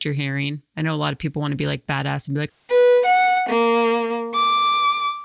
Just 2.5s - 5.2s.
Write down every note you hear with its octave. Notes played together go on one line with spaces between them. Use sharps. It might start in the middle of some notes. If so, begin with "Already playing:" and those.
B4
F#5
A#3
D6